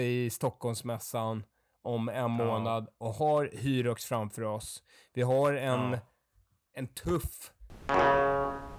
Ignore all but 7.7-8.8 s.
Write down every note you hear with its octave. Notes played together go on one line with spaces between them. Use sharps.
C#3
F#2
C#3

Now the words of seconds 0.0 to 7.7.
i Stockholmsmässan om en månad och har Hyrox framför oss? Vi har en, en tuff